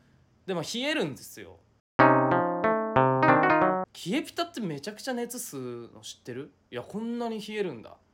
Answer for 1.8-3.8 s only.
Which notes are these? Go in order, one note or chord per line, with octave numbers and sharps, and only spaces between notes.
C3 C#4 D#4
F3
A3
C3
D#4
D#3 C4 D4
F#4
D#4 F4
F#3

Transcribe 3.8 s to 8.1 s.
冷えピタってめちゃくちゃ熱吸うの知ってる？いやこんなに冷えるんだ。